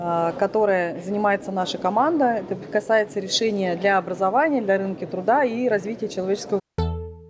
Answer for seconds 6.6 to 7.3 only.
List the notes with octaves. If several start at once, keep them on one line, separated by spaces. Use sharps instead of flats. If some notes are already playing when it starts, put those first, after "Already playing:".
E2 A4